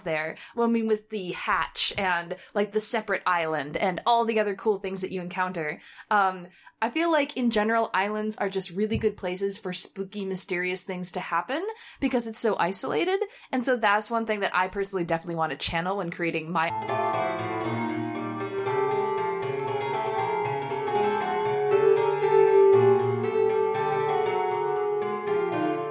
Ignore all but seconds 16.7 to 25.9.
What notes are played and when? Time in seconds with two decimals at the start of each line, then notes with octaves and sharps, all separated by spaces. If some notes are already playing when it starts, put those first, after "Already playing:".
Already playing: A2
16.82 G#4
16.88 A3 F4 G4
17.13 F3 E4 F#4
17.39 A2
17.60 F#4
17.64 A#2 D#4 F4
17.90 A#2
18.15 G3
18.40 G3
18.58 A#4
18.66 C#3 G4 A4
18.91 G#3
19.18 F3
19.42 C#3
19.59 A4
19.67 C#3 G#4 A#4
19.81 G#4 A#4
19.93 A3 G4 A4
20.06 G4 A4
20.18 F3 G#4 A#4
20.45 C#3
20.62 A#4
20.70 C#3 G4 A4
20.87 F#4 G#4
20.95 G#3
21.03 G4 A4
21.20 F3 F#4 G#4
21.45 C#3
21.71 D3 G4 A4
21.96 D3 G#4 A#4
22.22 G3 G4 A4
22.47 G3
22.73 A#2 F#4 G#4
22.99 A#2
23.23 G3 G4 A4
23.49 G3
23.74 D3 G4 A4
23.91 G4 A4
24.00 A3
24.09 F#4 G#4
24.26 F#3
24.51 D3
24.76 D3
25.02 G#3
25.27 F3 F4 G4
25.52 D3 D#4 F4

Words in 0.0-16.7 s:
there. Well, I mean, with the hatch and like the separate island and all the other cool things that you encounter. Um, I feel like in general, islands are just really good places for spooky, mysterious things to happen because it's so isolated. And so that's one thing that I personally definitely want to channel when creating my